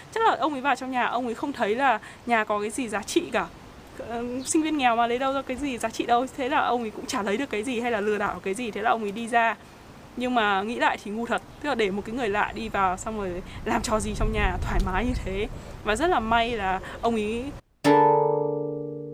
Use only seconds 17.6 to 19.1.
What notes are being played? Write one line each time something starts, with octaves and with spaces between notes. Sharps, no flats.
D3 A#3 D4 G#4 A4 B4